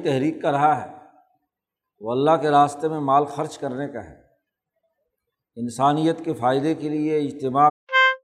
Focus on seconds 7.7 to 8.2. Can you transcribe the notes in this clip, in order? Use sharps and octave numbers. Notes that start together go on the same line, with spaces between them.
C5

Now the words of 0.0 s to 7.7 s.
تحریک کا رہا ہے، وہ اللہ کے راستے میں مال خرچ کرنے کا ہے۔ انسانیت کے فائدے کے لیے، اجتماع